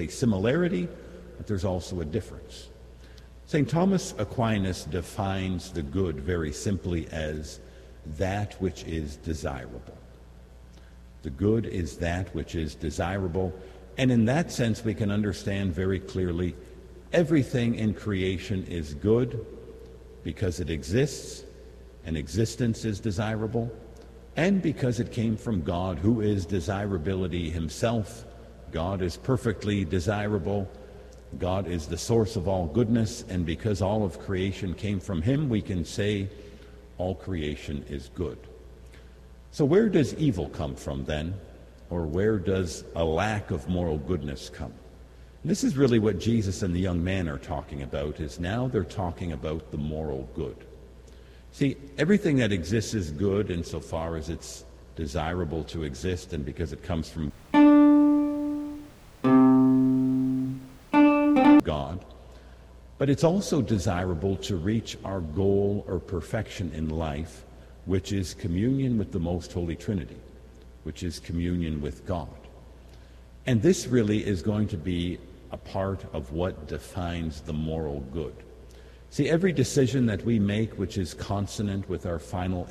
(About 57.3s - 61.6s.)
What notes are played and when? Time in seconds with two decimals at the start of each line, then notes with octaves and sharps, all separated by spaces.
57.54 D4
59.24 C3
60.94 D4
61.36 C4
61.44 D4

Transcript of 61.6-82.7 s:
God. But it's also desirable to reach our goal or perfection in life, which is communion with the Most Holy Trinity, which is communion with God. And this really is going to be a part of what defines the moral good. See, every decision that we make which is consonant with our final